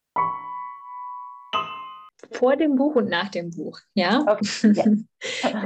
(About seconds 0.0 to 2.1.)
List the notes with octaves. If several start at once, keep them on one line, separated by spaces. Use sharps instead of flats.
B5 C#6
C6 D#6 E7 F#7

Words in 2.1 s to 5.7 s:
vor dem Buch und nach dem Buch, ja? Okay, yeah.